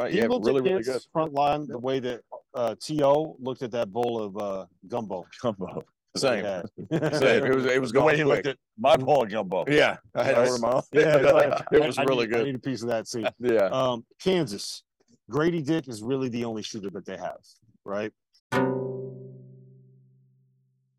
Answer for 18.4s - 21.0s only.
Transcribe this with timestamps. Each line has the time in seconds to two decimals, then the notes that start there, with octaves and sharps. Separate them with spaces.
18.52 C3 F#3 G3 B3 D4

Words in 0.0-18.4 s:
other He yeah, really, really good. front line the way that uh, To looked at that bowl of uh, gumbo. Gumbo. Same. Yeah. Same. It was it was The way going he quick. looked at my bowl of gumbo. Yeah, I had order my own. Yeah, like- it was I- I really need- I good. need a piece of that too. Yeah, Um, Kansas, Grady Dick is really the only shooter that they have, right?